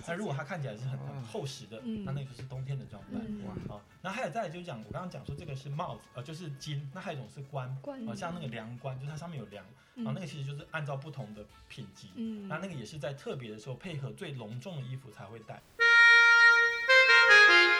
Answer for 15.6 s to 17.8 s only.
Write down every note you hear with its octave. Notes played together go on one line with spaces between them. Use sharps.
A#4
C5
A#4
G#4
F4